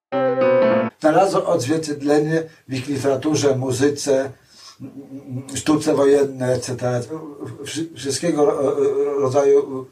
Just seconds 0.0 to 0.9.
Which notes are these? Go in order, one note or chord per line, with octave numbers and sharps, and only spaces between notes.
C3 C4 C#5
C5
B4
C5
B2 B3
A3
A#2 A#3